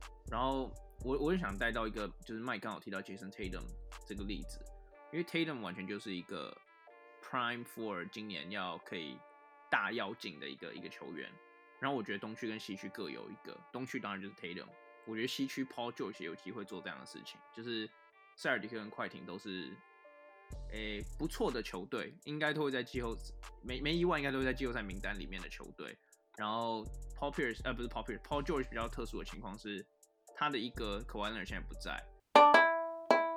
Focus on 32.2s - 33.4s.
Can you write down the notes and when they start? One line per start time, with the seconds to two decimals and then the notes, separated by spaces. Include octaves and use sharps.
32.36 D4
32.54 E4
33.10 E4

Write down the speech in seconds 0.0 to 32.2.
然后我我也想带到一个，就是 Mike 刚好提到 Jason Tatum 这个例子，因为 Tatum 完全就是一个 prime for 今年要可以。大要紧的一个一个球员，然后我觉得东区跟西区各有一个，东区当然就是 Tatum，我觉得西区 Paul George 有机会做这样的事情，就是 塞尔迪克跟快艇都是，诶不错的球队，应该都会在季后没没意外，应该都会在季后赛名单里面的球队。然后 Paul Pierce 呃不是 Paul Pierce，Paul George 比较特殊的情况是，他的一个 k a w a i l e r 现在不在，